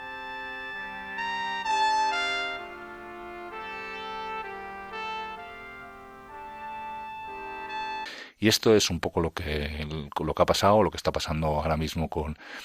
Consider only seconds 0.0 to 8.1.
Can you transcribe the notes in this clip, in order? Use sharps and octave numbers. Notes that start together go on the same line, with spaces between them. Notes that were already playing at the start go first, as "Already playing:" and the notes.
Already playing: C4 G4 A5
G3 C4 G4
A#5
C4 D#4 G4 A5
F5
A3 D4 F4
G3 C4 G4 A4
G3 A#3 F4 G4
A4
A3 C4 G4 F5
A3 D4 G4 A5
A3 C4 D#4 G4
A5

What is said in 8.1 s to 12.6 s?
Y esto es un poco lo que, lo que ha pasado, lo que está pasando ahora mismo con,